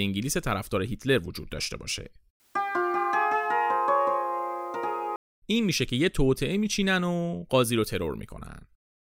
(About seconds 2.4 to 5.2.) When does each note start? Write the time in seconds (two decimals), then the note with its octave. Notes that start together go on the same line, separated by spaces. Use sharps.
2.55 G4
2.75 F4
2.94 G4
3.13 G#4
3.31 G#4
3.50 A#4
3.70 C5
3.88 C#5
4.07 C5
4.74 A#4
4.83 G#4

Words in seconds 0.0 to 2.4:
انگلیس طرفدار هیتلر وجود داشته باشه.